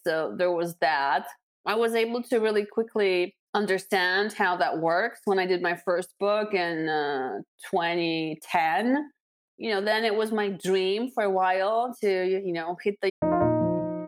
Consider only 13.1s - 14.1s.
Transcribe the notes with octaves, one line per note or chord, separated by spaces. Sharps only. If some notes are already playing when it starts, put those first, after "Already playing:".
F3 D#4
F4
A#2 D#4
F3
F3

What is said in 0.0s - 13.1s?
So there was that. I was able to really quickly understand how that works when I did my first book in uh, 2010. You know, then it was my dream for a while to, you know, hit the